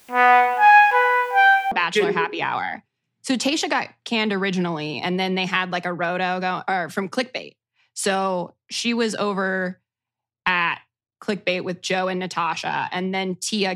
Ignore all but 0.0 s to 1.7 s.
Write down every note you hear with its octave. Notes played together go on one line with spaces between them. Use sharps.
B3
G#5
B4
G5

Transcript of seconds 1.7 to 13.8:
Bachelor Happy Hour. So Tasha got canned originally, and then they had like a roto go or from Clickbait. So she was over at Clickbait with Joe and Natasha, and then Tia